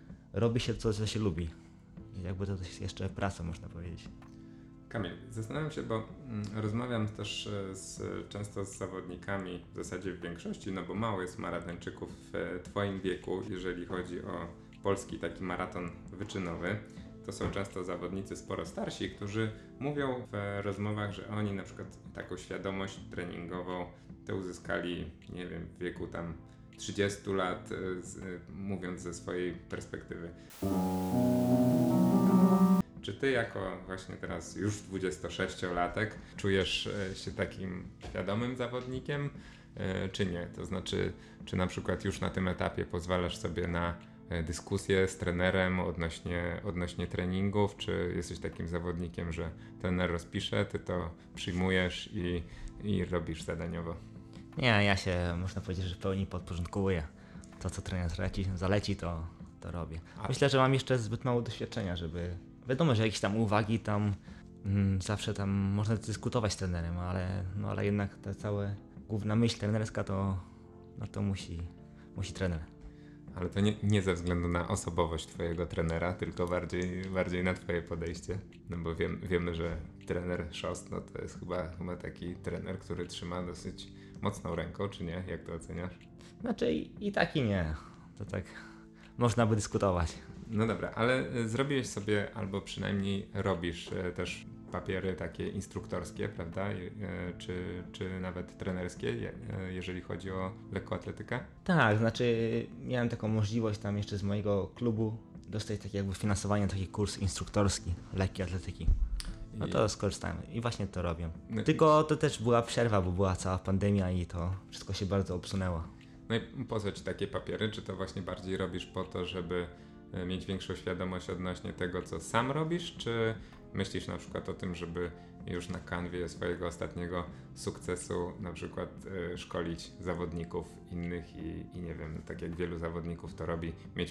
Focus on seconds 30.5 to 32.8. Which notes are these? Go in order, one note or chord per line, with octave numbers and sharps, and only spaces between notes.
G2
F#2
B2
B2
C3
E3
F#3
G3
G3
F#3
G3
F#3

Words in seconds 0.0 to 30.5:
robi się to, co się lubi. Jakby to jest jeszcze praca, można powiedzieć. Kamil, zastanawiam się, bo mm, rozmawiam też e, z, często z zawodnikami, w zasadzie w większości, no bo mało jest maratończyków w Twoim wieku, jeżeli chodzi o polski taki maraton wyczynowy. To są często zawodnicy sporo starsi, którzy mówią w rozmowach, że oni na przykład taką świadomość treningową to uzyskali, nie wiem, w wieku tam 30 lat, z, e, mówiąc ze swojej perspektywy.